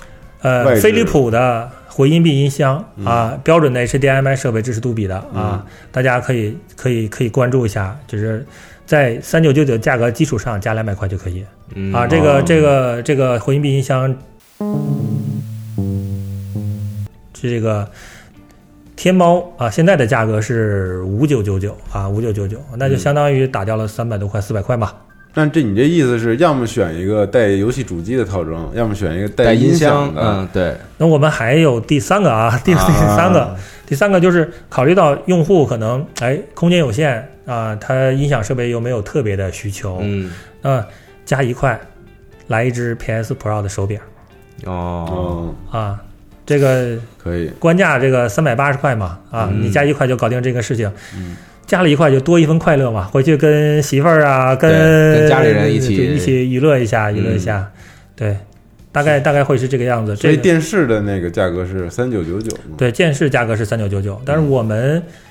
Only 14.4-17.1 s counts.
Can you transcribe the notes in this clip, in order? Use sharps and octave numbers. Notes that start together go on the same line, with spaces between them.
G#3
D3
C#3
A2
G2
G#2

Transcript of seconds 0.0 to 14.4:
呃飞利浦的回音壁音箱嗯。啊，标准的 HDMI 设备支持杜比的啊，大家可以可以可以关注一下，就是 在三九九九价格基础上加两百块就可以。嗯。啊。这个哦。这个这个回音壁音箱